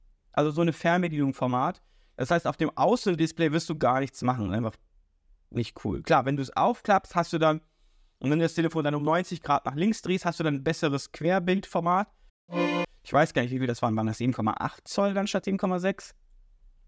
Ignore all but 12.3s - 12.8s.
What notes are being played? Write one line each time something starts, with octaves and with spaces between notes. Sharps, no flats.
F3 D4 F4 B4
F3